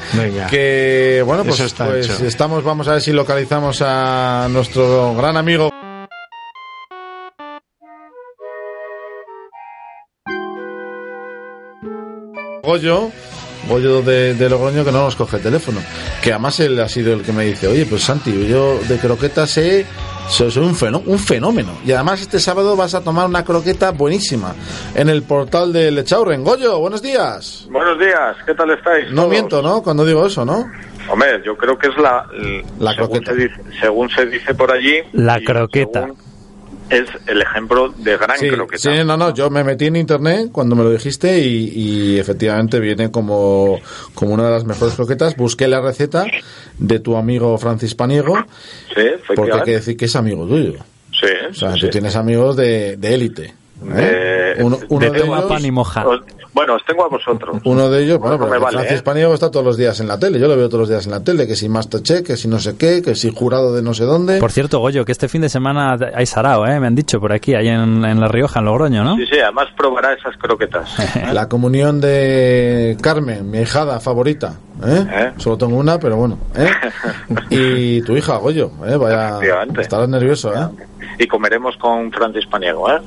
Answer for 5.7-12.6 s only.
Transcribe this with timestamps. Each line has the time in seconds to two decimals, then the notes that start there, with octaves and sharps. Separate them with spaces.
5.71 C#4
5.82 G3
6.11 F5
6.32 A#5
6.55 C6
6.91 F#4
7.39 D4
7.81 D#4 F5
8.09 B4
8.39 G#4 B4 D#5 C#6
9.25 G4 A4 A#5
9.52 F5 G5 G#5 A#5
10.26 G#3 E4 F#4 G5 C6 G6
10.56 B4
11.82 A3 G#4 A4
12.34 D5 B5 D7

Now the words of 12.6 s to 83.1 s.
Goyo. Goyo de, de Logroño que no nos coge el teléfono. Que además él ha sido el que me dice, oye, pues Santi, yo de croquetas sé, soy, soy un, fenó- un fenómeno. Y además este sábado vas a tomar una croqueta buenísima en el portal de Lechaurren. Goyo, buenos días. Buenos días, ¿qué tal estáis? No todos? miento, ¿no? Cuando digo eso, ¿no? Hombre, yo creo que es la... La según croqueta. Se dice, según se dice por allí, La croqueta. Es el ejemplo de gran Sí, croqueta. sí, no, no, yo me metí en internet cuando me lo dijiste y, y efectivamente viene como, como una de las mejores croquetas. Busqué la receta de tu amigo Francis Paniego, Sí, porque hay que decir que es amigo tuyo. Sí, O sea, sí, tú tienes amigos de, de élite. ¿Eh? Uno, uno de, toda ellos, pan y moja. os- bueno, os tengo a vosotros. uno de ellos, bueno, No pero vale, Francis ¿eh? Paniego está todos los días en la tele. Yo lo veo todos los días en la tele, que si Masterchef, que si no sé qué, que si jurado de no sé dónde. Por cierto, Goyo, que este fin de semana hay sarao, ¿eh? Me han dicho por aquí, ahí en, en La Rioja, en Logroño, ¿no? Sí, sí, además probará esas croquetas. La comunión de Carmen, mi hijada favorita. ¿eh? ¿Eh? Solo tengo una, pero bueno. ¿eh? Y tu hija, Goyo. ¿eh? Vaya, estarás nervioso, ¿eh? Y comeremos con Francis Paniego, ¿eh?